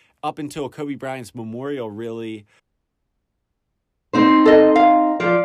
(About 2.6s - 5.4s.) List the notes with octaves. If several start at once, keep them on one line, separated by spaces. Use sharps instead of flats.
C4 D#4 C5
A4 D#5
F5
F3 F4 D5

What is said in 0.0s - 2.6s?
up until Kobe Bryant's memorial, really,